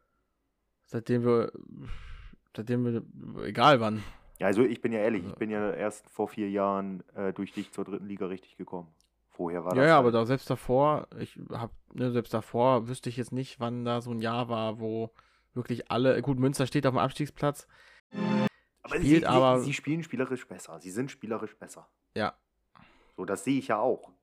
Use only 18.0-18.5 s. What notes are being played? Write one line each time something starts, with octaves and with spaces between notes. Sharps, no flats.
C3 F3 G#3 C4 A5